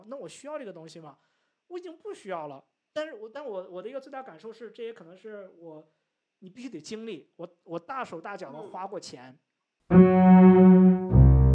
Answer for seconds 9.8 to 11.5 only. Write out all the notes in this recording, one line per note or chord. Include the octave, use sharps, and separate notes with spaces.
F#3
C2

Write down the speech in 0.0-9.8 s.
那我需要这个东西吗？我已经不需要了。但是我但我我的一个最大感受是，这也可能是我，你必须得经历，我我大手大脚的花过钱，